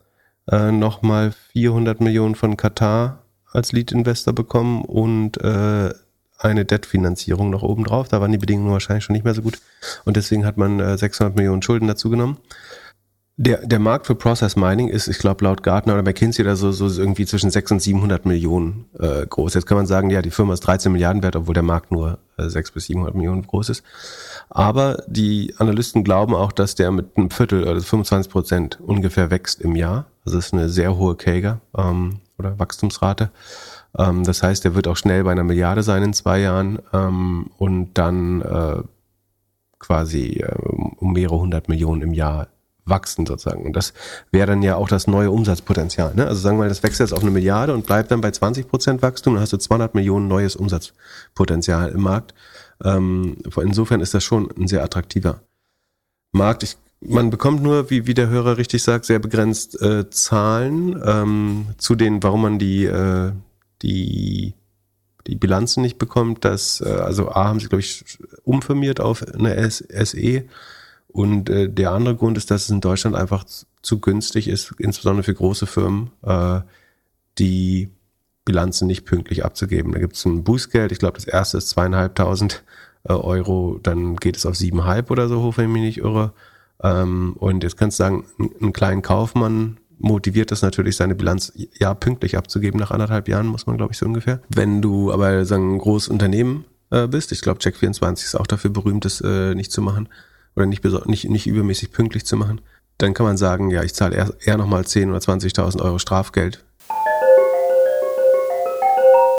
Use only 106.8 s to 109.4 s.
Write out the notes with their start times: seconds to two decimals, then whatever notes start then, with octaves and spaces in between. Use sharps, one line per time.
106.90 A5
107.06 D#5
107.22 C5
107.37 G4
107.53 F5
107.69 C5
107.86 D5
108.02 G4
108.18 C5
108.34 G4
108.50 F5
108.66 A#4
108.82 G5
108.97 C5
109.14 A#5